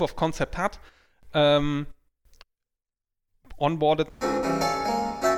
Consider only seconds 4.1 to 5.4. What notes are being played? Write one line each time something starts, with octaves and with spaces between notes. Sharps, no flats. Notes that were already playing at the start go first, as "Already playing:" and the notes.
C#2 G#2 D3 C4
C#3 E3 G3
A4 C#5 D5 F5 G#5 A5
G#3 A#3
C#4 F#4 E5 G5 A5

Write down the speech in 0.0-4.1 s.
of Concept hat, ähm, onboardet